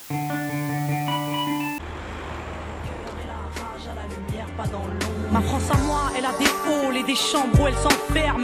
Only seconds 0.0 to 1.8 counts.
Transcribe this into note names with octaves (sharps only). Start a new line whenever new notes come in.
D3
D4
D3
D3
D3
D4 B5
D3
B5
D4
A5